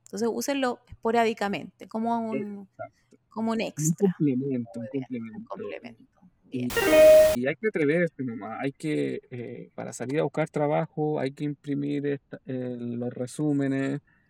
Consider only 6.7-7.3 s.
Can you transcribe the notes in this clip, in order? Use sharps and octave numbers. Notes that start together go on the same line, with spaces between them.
A#4
G4
D#4
D#5